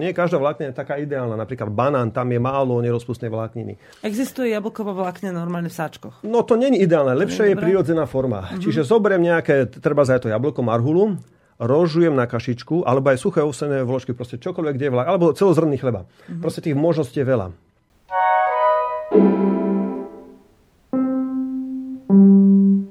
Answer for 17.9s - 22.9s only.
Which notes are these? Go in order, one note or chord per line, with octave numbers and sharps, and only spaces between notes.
C#5 D#5 F#5 A#5
B4 D#5 B5
G3 A3 C4 E4 F4 G#4
C4
G3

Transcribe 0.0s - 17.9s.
nie každá vláknina je taká ideálna. Napríklad banán, tam je málo nerozpustnej vlákniny. Existuje jablková vláknina normálne v sáčkoch? No to není ideálne. Lepšia je, je prirodzená forma. Mm-hmm. Čiže zoberiem nejaké, treba za to jablko, marhulu, rožujem na kašičku, alebo aj suché ovsené vločky, proste čokoľvek, kde je vlák, alebo celozrnný chleba. Mm-hmm. Proste tých možností je veľa.